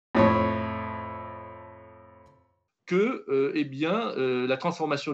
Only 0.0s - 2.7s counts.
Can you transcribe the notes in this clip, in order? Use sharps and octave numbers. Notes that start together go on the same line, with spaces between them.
F2 A2 C#5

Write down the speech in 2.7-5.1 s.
que euh, eh bien, euh, la transformation